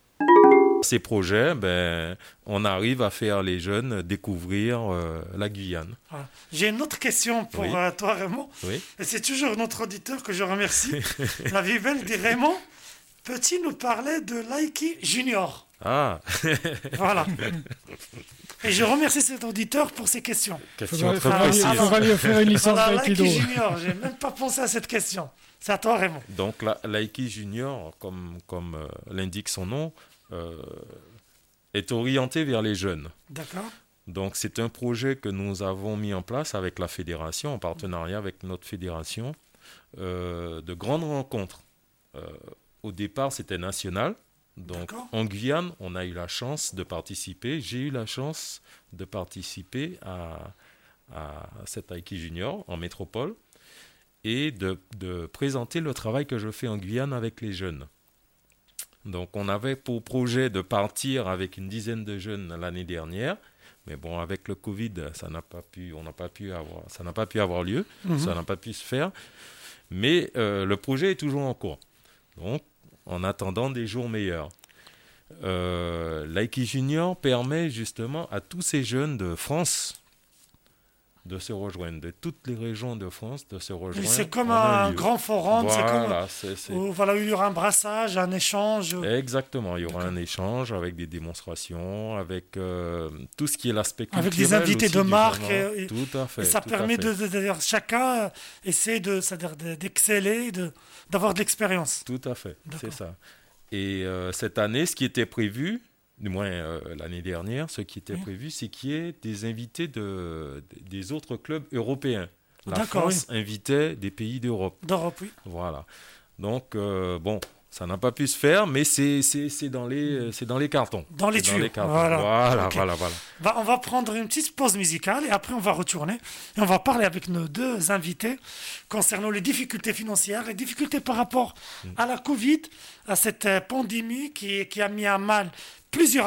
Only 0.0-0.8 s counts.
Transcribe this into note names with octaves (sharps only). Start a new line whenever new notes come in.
D4
F4
G#4
C#4
G4